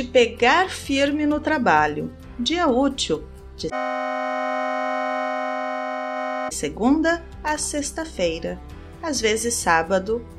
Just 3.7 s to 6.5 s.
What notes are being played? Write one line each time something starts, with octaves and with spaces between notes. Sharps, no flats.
C4 D#5 F#5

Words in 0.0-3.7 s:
pegar firme no trabalho, dia útil, de